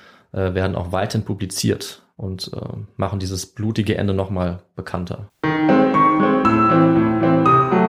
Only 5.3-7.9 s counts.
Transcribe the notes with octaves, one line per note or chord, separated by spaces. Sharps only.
D#3
G#3 C4
D#3 C#6
G#3 C4
A2 E6
E3 C4
A2
E3 C4
C3 D#6
F#3 A3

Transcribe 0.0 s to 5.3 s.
äh, werden auch weiterhin publiziert und äh, machen dieses blutige Ende nochmal bekannter.